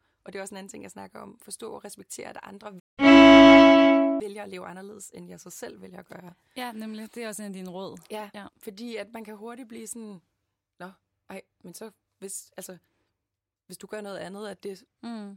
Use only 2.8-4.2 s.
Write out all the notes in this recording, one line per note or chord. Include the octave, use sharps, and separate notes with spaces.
C#4 E4